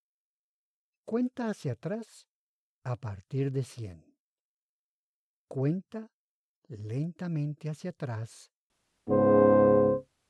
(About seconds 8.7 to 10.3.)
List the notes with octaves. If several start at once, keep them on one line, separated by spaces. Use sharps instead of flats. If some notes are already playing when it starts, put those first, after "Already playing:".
C#2 G#2 C#3 B3 C5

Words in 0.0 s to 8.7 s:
Cuenta hacia atrás a partir de 100. Cuenta lentamente hacia atrás